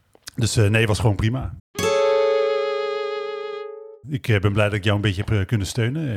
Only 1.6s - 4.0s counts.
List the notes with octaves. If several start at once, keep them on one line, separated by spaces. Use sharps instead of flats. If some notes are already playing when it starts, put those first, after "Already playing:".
G#4 A4 C#5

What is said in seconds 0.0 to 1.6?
Dus eh, nee, was gewoon prima.